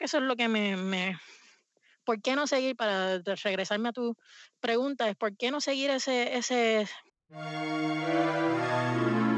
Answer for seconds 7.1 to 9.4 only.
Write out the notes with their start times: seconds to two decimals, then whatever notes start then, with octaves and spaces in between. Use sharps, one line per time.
7.29 D#3 F5 C#6
7.94 E4 B4 D5 F5 G5
8.45 B2 D#5 F5 A5 C#6 G#6
8.87 A3 C#4 E4 F4 A4